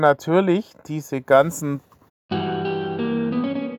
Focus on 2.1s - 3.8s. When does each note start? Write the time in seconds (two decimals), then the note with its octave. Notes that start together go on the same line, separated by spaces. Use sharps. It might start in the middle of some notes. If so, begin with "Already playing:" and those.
2.31 G2 E3 G3 F#4
2.65 G4
2.99 A#3
3.32 B3
3.44 C#4
3.55 C#4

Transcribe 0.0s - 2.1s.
natürlich diese ganzen